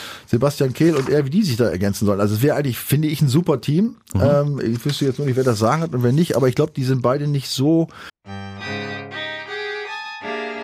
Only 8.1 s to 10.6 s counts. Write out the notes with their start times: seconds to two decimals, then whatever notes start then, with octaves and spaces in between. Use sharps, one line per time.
8.25 G2 G5
8.60 G#2 C#3 G4 D#6
9.11 D#4 G4
9.48 G4 G#4 F#5
9.87 G#5 A5 D#6
10.22 A#3 D4 G4 G#4 E5 F5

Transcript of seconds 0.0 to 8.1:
Sebastian Kehl und er, wie die sich da ergänzen sollen. Also es wäre eigentlich, finde ich, ein super Team. Mhm. Ähm, ich wüsste jetzt nur nicht, wer das sagen hat und wer nicht, aber ich glaube, die sind beide nicht so